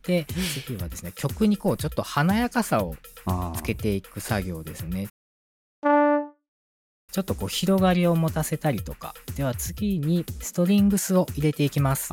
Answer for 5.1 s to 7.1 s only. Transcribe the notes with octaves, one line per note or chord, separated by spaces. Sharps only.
D4